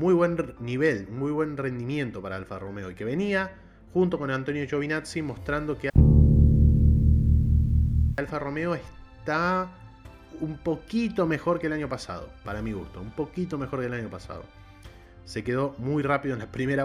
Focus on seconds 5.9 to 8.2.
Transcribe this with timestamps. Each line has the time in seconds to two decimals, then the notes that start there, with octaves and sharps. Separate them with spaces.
5.95 D#1 D2